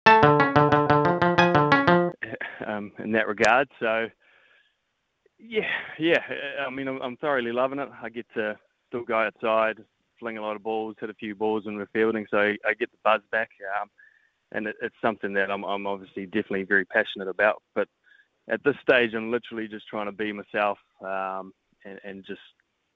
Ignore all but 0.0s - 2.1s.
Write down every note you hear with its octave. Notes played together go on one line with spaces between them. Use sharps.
A3 A5
D3
C#4
D3
D3
D3
F3
F3
F3 G#5
D3
C#4
F3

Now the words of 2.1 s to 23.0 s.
um, in that regard. So, yeah, yeah. I mean, I'm, I'm, thoroughly loving it. I get to still go outside, fling a lot of balls, hit a few balls in the fielding, so I get the buzz back. Um, and it, it's something that I'm, I'm obviously definitely very passionate about. But at this stage, I'm literally just trying to be myself um, and, and just